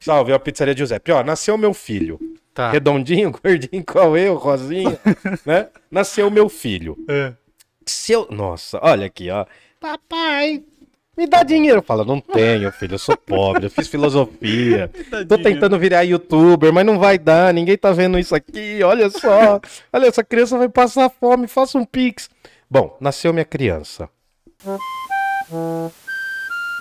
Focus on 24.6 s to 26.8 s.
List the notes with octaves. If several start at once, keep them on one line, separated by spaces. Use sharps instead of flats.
G3
C6
G5
E3
G6
F6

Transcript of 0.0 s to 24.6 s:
Salve, a pizzaria Giuseppe. Ó, nasceu meu filho. Tá. Redondinho, gordinho, qual eu, rosinha, né? Nasceu meu filho. É. Se eu... Nossa, olha aqui, ó. Papai, Me dá dinheiro. Fala, não tenho, filho, eu sou pobre, eu fiz filosofia. Tô tentando virar youtuber, mas não vai dar, ninguém tá vendo isso aqui, olha só. Olha, essa criança vai passar fome, faça um pix. Bom, nasceu minha criança.